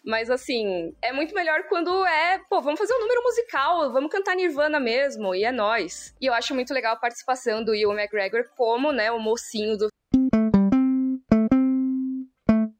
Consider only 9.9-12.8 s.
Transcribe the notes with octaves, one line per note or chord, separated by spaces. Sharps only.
C4
A3
G3
C4
A3
C4
A3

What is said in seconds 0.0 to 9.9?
Mas, assim, é muito melhor quando é, pô, vamos fazer um número musical, vamos cantar Nirvana mesmo, e é nóis. E eu acho muito legal a participação do Ewan McGregor como, né, o mocinho do